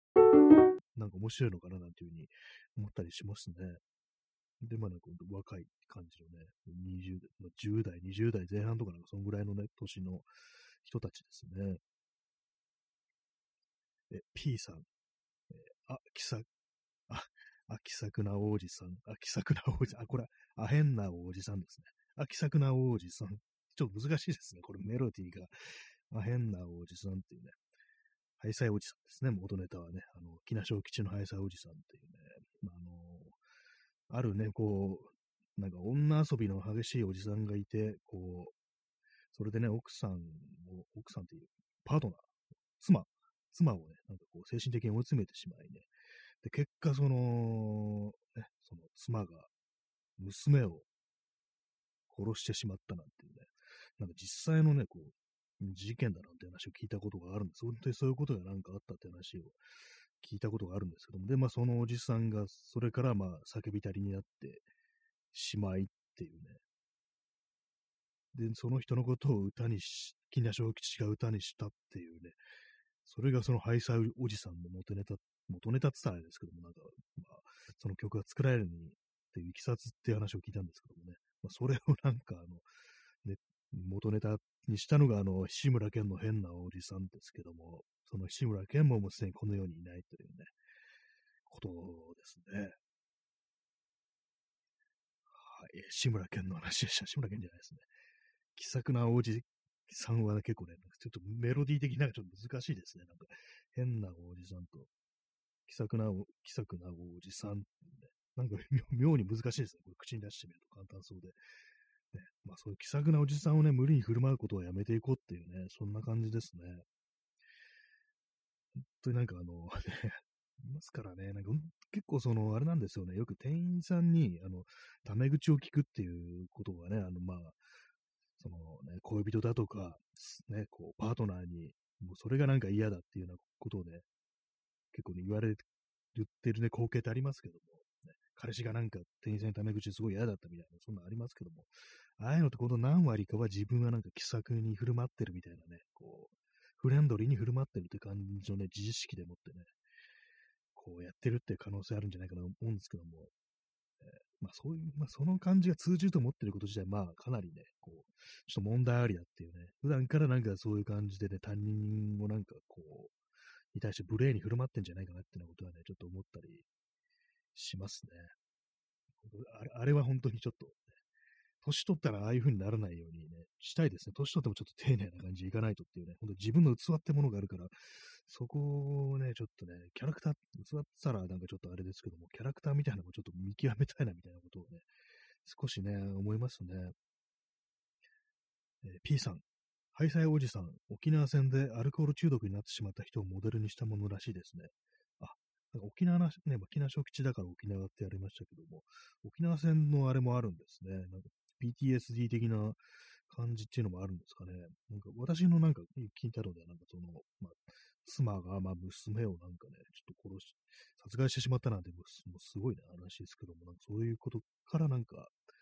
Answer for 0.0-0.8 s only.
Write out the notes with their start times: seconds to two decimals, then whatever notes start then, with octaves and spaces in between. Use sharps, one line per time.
0.16 F#4 A4
0.33 D4 F#4
0.50 D#4
0.57 F#4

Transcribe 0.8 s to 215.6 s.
なんか面白いのかななんていうふうに思ったりしますね。で、まあなんか若い感じのね、20、10代、20代前半とかなんかそのぐらいのね、年の 人たちですね。え、P さん、え あ、気さ、あ、あ、気さくな王子さん、あ、気さくな王子、あ、これ、あ、変な王子さんですね。あ、気さくな王子さん。ちょっと難しいですね。これメロディーが。あ、変な王子さんっていうね。ハイサイおじさんですね。元ネタはね。あの、木梨小吉のハイサイおじさんっていうね。まあ、あのあるね、こう、なんか女遊びの激しいおじさんがいて、こう、それでね、奥さんを、奥さんっていう、パートナー、妻、妻をね、なんかこう、精神的に追い詰めてしまいね。で、結果、その、ね、その妻が、娘を殺してしまったなんていうね、なんか実際のね、こう、事件だなんて話を聞いたことがあるんです。本当にそういうことがなんかあったって話を聞いたことがあるんですけども、で、まあそのおじさんが、それからまあ叫びたりになってしまいっていうね。で、その人のことを歌にし、木梨小吉が歌にしたっていうね、それがそのハイサイおじさんの元ネタ、元ネタって言ったらあれですけども、なんか、まあ、その曲が作られるにっていういきさつっていう話を聞いたんですけどもね、まあ、それをなんかあの、ね、元ネタにしたのが、あの、志村けんの変なおじさんですけども、その志村けんももうすでにこの世にいないというね、ことですね。はい、志村けんの話でした。志村けんじゃないですね。気さくなおじさんは、ね、結構ね、ちょっとメロディー的なちょっと難しいですね。なんか、変なおじさんと、気さくなお、気さくなおじさん、ね、なんか妙に難しいですね。これ口に出してみると簡単そうで。ね、まあそういう気さくなおじさんをね、無理に振る舞うことはやめていこうっていうね、そんな感じですね。本当になんかあの、ね、いますからね、なんか結構その、あれなんですよね、よく店員さんに、あの、タメ口を聞くっていうことがね、あの、まあ、そのね、恋人だとか、ね、こう、パートナーに、もうそれがなんか嫌だっていうようなことをね、結構ね、言われてるね、光景ってありますけども、ね彼氏がなんか店員さんにタメ口すごい嫌だったみたいな、そんなありますけども、ああいうのってこの何割かは自分はなんか気さくに振る舞ってるみたいなね、こう、フレンドリーに振る舞ってるって感じのね、自意識でもってね、こうやってるって可能性あるんじゃないかなと思うんですけども、まあそういう、まあその感じが通じると思ってること自体、まあかなりね、こう、ちょっと問題ありだっていうね、普段からなんかそういう感じでね、担任をなんかこう、に対して無礼に振る舞ってんじゃないかなっていうことはね、ちょっと思ったりしますね。あれあれは本当にちょっと、年取ったらああいう風にならないようにね、したいですね。年取ってもちょっと丁寧な感じでいかないとっていうね、本当自分の器ってものがあるから、そこをね、ちょっとね、キャラクター、器ってたらなんかちょっとあれですけども、キャラクターみたいなのもちょっと見極めたいなみたいなことをね、少しね、思いますね。えー、P さん、ハイサイおじさん、沖縄戦でアルコール中毒になってしまった人をモデルにしたものらしいですね。なんか沖縄な、ね、沖縄小吉だから沖縄ってやりましたけども、沖縄戦のあれもあるんですね。なんか PTSD 的な 感じっていうのもあるんですかね。なんか私のなんか聞いたのでは、なんかその、まあ、妻が、まあ、娘をなんかね、ちょっと殺し、殺害してしまったなんて、もうすごいな話ですけども、なんかそういうことからなんか、